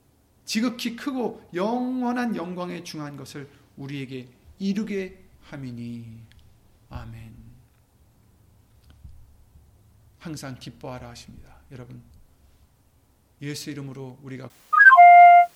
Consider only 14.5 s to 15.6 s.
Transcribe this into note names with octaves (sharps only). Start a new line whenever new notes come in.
D#6
G#6
G6
C6
F5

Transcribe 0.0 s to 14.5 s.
지극히 크고 영원한 영광에 중한 것을 우리에게 이루게 함이니 아멘. 항상 기뻐하라 하십니다. 여러분 예수 이름으로 우리가